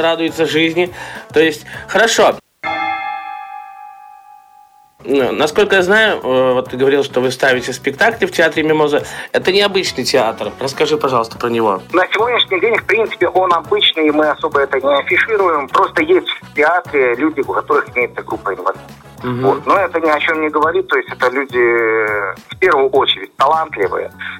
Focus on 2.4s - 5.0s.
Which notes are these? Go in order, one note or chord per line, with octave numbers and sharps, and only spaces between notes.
G5 G#5 D6 E6 A6 C7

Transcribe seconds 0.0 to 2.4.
радуется жизни. То есть, хорошо,